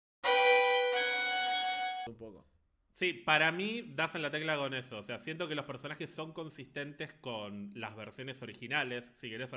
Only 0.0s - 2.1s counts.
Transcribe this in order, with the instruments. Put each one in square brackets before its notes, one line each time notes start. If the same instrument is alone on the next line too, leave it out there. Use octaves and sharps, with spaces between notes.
[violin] B4 G5
F#5 G#6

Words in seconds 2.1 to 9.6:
un poco. Sí, para mí das en la tecla con eso. O sea, siento que los personajes son consistentes con las versiones originales, si querés, o